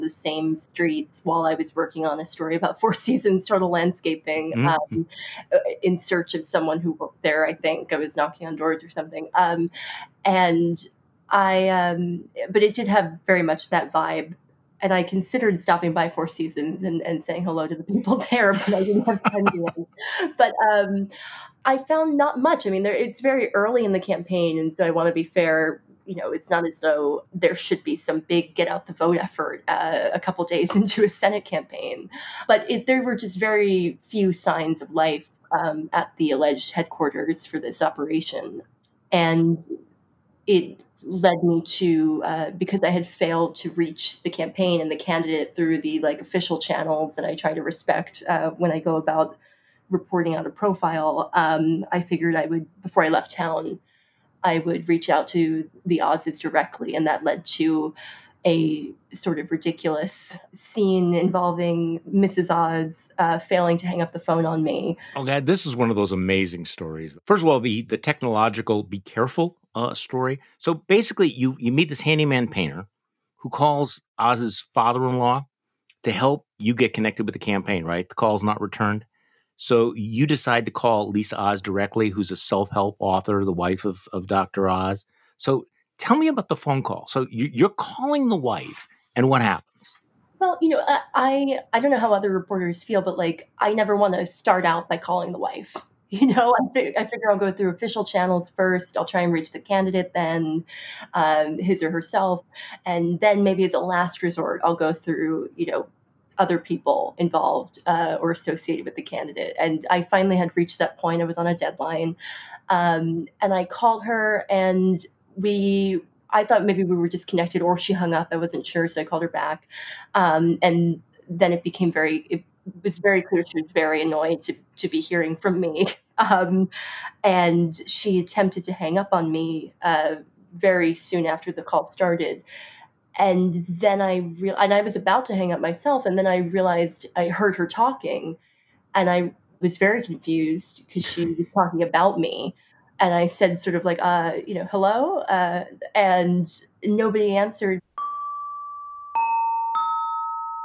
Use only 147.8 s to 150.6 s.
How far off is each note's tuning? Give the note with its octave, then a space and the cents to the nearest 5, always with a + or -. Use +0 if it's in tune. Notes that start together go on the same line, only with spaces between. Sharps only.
D6 -20
A#5 -40
E6 -45